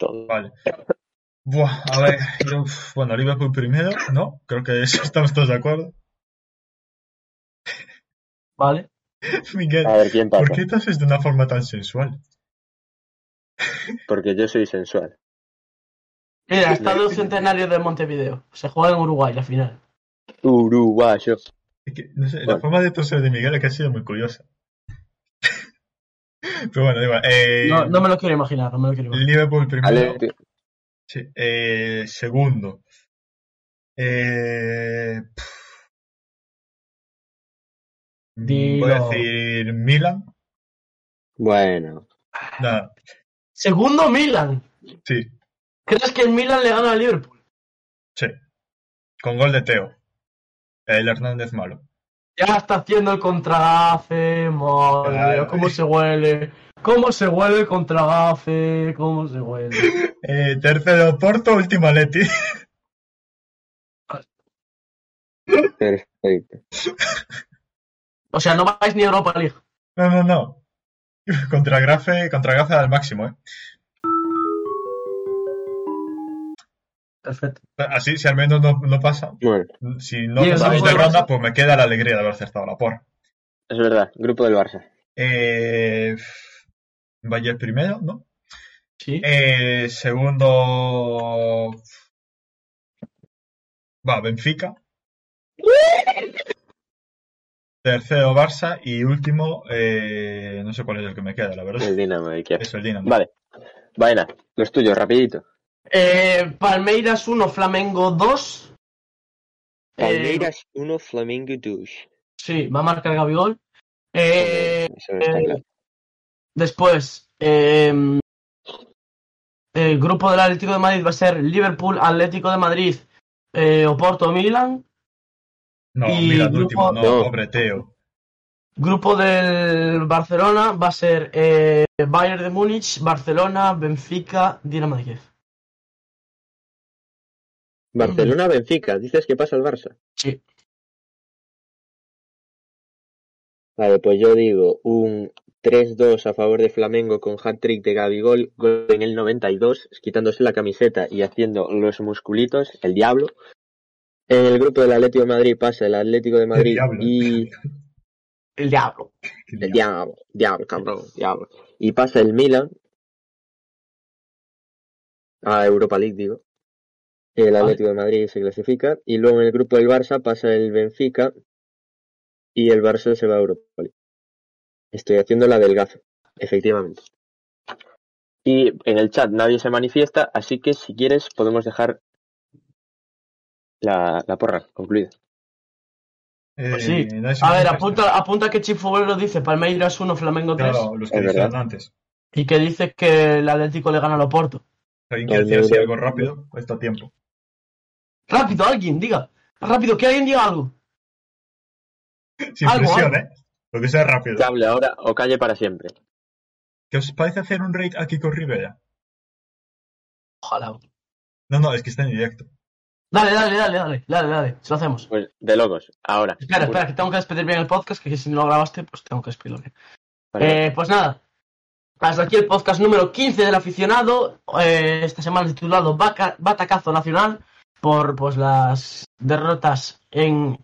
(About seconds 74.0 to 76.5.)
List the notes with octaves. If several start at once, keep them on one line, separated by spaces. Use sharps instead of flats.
E4 E6
E4
E6
D#6
G#4
G4 C#6
B4
G4
G4
C#5
G4
D#4 B5
D#4
G#5
D#4